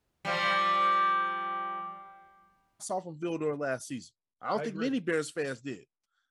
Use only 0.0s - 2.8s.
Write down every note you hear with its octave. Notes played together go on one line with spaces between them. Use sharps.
F3 G3